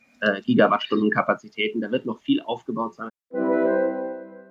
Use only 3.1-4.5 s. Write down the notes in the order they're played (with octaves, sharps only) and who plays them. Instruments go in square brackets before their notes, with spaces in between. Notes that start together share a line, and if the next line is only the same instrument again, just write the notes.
[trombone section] G3 C4 E4 [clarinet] B4
[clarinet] B4
C5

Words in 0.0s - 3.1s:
äh, Gigawattstunden Kapazitäten. Da wird noch viel aufgebaut sein.